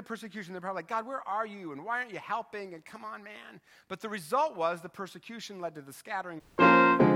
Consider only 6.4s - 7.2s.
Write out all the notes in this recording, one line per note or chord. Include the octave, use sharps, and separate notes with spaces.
F3 A#3 C#4 F4 A#4 C5
D3 F3 G#3 C4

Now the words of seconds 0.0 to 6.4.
persecution, they're probably like, God, where are you? And why aren't you helping? And come on, man. But the result was the persecution led to the scattering,